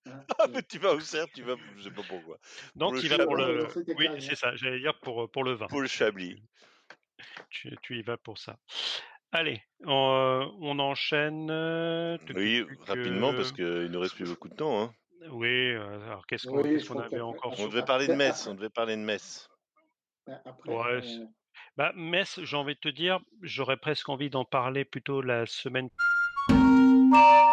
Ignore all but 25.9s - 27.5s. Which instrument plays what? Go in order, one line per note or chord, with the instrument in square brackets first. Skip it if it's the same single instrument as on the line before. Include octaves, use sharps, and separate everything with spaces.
[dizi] F6
C#6
[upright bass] C4 [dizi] A#4
[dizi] D5 [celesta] A#5 D6 E7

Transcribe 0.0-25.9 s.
Hein. Ah, mais tu vas au cerf, tu vas, je sais pas pourquoi. Non, tu vas pour le. Oui, c'est ça. J'allais dire pour pour le vin. Pour le chablis. Tu, tu y vas pour ça. Allez, on, enchaîne. Euh, oui, rapidement parce qu'il ne reste plus beaucoup de temps. Hein. Oui, euh, alors qu'est-ce qu'on avait encore On devait parler de Metz. On devait parler de Metz. Après, ouais, euh, bah, Metz, j'ai envie de te dire, j'aurais presque envie d'en parler plutôt la semaine